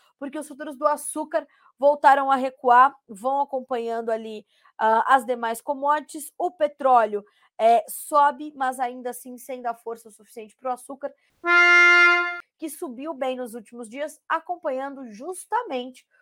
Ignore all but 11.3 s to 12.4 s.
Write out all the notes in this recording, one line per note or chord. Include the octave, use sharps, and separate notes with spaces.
F4